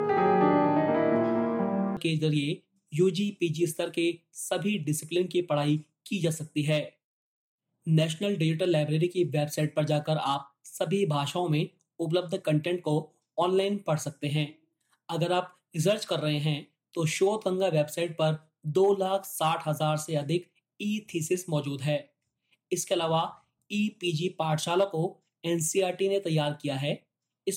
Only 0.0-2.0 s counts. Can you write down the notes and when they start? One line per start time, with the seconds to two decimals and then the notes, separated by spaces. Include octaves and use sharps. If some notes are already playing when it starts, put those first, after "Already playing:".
Already playing: D#3 A#3 G#4
0.09 G4
0.17 F#3 G#4
0.41 D#3 D4
0.64 D#3
0.76 D#4
0.88 A#3
0.94 E4
1.12 A#2
1.35 A#3
1.59 G3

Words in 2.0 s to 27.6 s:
के ज़रिए यूजी पीजी स्तर के सभी डिसिप्लिन की पढ़ाई की जा सकती है। नेशनल डिजिटल लाइब्रेरी की वेबसाइट पर जाकर आप सभी भाषाओं में उपलब्ध कंटेंट को ऑनलाइन पढ़ सकते हैं। अगर आप रिसर्च कर रहे हैं तो शोध गंगा वेबसाइट पर दो लाख साठ हज़ार से अधिक ई थीसिस मौजूद है। इसके अलावा ई पीजी पाठशाला को एनसीईआरटी ने तैयार किया है। इस